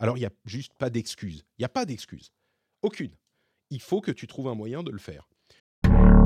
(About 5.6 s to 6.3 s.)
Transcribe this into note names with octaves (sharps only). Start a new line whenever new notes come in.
D1